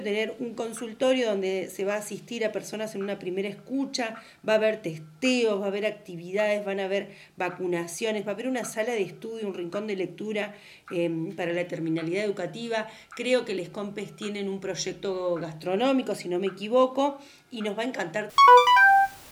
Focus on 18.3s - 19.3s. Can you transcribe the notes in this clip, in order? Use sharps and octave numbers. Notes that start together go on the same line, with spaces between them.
C#6
B4
D6
B5
G5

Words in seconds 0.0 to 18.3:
tener un consultorio donde se va a asistir a personas en una primera escucha, va a haber testeos, va a haber actividades, van a haber vacunaciones, va a haber una sala de estudio, un rincón de lectura em, para la terminalidad educativa. Creo que les Compes tienen un proyecto gastronómico, si no me equivoco, y nos va a encantar